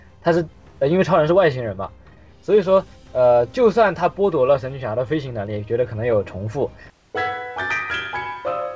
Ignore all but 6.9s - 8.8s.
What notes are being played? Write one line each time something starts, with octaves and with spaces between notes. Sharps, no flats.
B4 F#5 E6 G#6 B6
G#5 D6 G6 A6
D#6 G6 A#6 B6 D7 D#7
F6 G#6 D7 E7 G7
G#5 B5 G#6 C#7
C5 D5 F5 D#6 E6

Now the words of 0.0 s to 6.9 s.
她是呃因为超人是外星人嘛，所以说呃就算他剥夺了神奇女侠的飞行能力，觉得可能有重复，